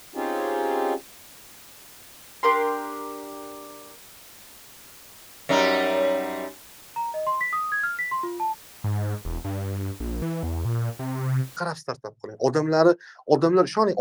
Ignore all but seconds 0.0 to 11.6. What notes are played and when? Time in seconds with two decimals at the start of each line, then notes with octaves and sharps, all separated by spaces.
0.15 C4 C#4 D#4 F4 G4 G#4
2.43 D4 G4 A#4 C6
5.49 F#2 G3 D#4
6.96 A#5
7.14 D#5
7.27 C6
7.41 B6
7.53 D#6
7.72 G#6
7.83 F6
7.99 B6
8.11 C6
8.23 F4
8.40 A5
8.84 G#2
9.25 E1
9.44 G2
10.00 A#1
10.22 E3
10.43 E2
10.65 A#2
10.99 C3